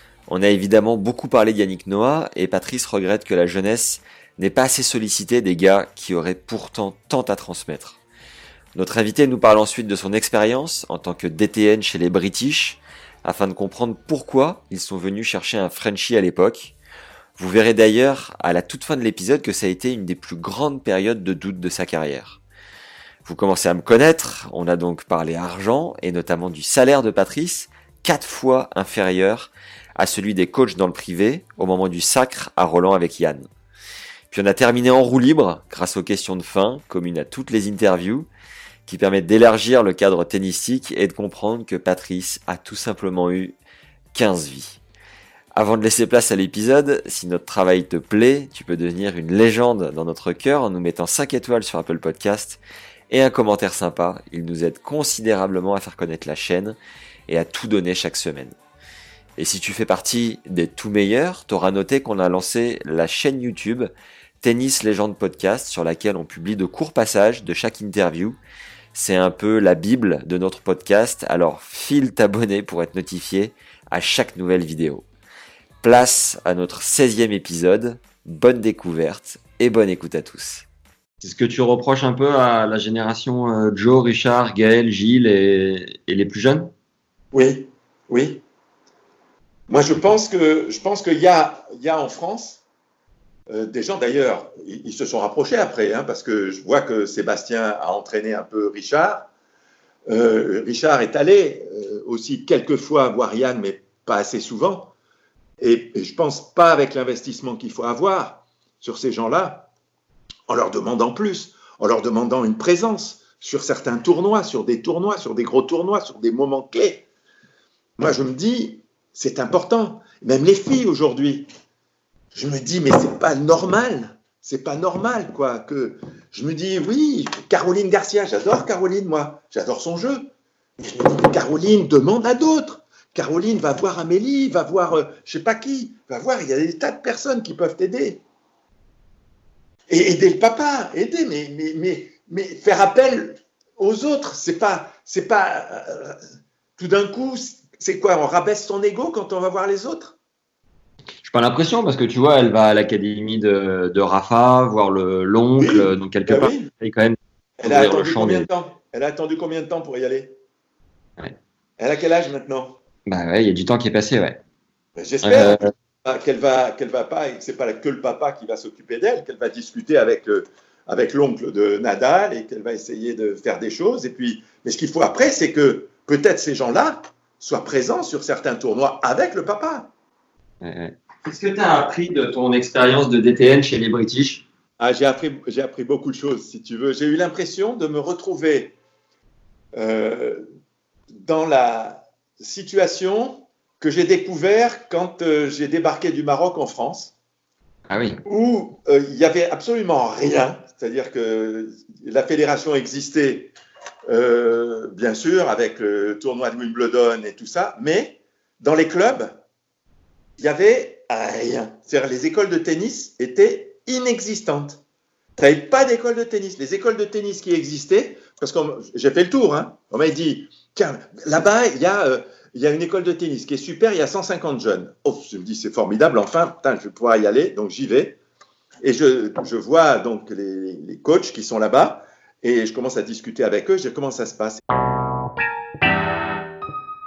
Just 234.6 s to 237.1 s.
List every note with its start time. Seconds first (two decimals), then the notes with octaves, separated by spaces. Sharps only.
234.69 C2 B2
235.37 A#4 G#5 A5
235.82 E2 G2 G4 D5 E5
236.62 D#6